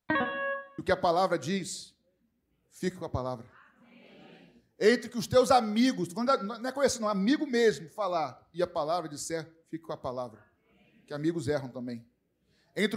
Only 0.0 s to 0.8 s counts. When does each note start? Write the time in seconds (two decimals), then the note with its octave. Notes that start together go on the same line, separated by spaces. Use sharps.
0.10 D#4
0.15 C#5
0.20 B3
0.25 C#5